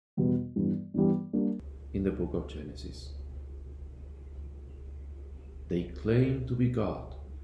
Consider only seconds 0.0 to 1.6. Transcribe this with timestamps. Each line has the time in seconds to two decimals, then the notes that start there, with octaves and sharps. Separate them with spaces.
0.17 E2 B2 G3 B3
0.56 G2 E3 G3 B3
0.94 G2 E3 G3 B3
1.33 G3 A#3 D4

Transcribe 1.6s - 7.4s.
in the book of Genesis. They claimed to be God,